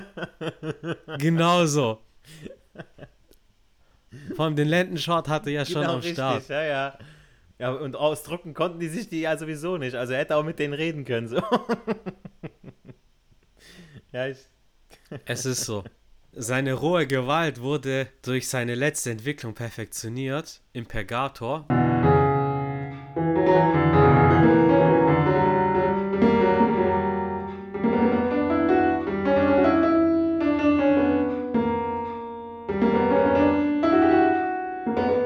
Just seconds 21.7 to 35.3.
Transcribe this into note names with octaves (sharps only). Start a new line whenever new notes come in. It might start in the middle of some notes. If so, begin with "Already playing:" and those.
Already playing: B2 D3 E3
C#3
E3
F#3
F#3
E3
D3
C#3
B2
C#3
D3
E3
A#3
B3
C#4
E3
F#3
D3
F#3
G3
F#3
F#3
G3
G3
A#3
F#3
A#3
G3
F#3
G3
G3
A#3
B3
A#3
B3
D4
E4
F#4
G3
C#4
D4
C#4
F#4
E4
E4
D4
D4
C#4
B3
A#3
G3
A#3
B3
C#4
B3
C#4
D4
E4
F#4
G4
F#4
A#3
B3
B3